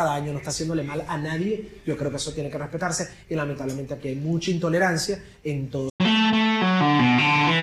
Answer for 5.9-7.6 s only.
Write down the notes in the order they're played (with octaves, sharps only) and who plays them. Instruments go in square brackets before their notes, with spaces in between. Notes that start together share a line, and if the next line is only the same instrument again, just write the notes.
[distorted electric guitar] F#3
A3
A3
F#3
D3
B2
D3
E3